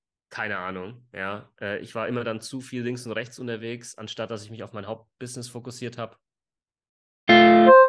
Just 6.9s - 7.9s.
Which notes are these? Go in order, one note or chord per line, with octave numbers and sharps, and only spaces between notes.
A3 F4
C5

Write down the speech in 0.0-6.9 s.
keine Ahnung, ja. Äh, ich war immer dann zu viel links und rechts unterwegs, anstatt dass ich mich auf mein Hauptbusiness fokussiert habe.